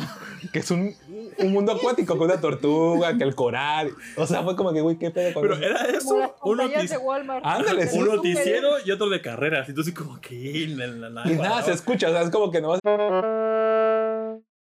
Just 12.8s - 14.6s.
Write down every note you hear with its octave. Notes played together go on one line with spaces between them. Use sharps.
G#3
G#3
F#3
A3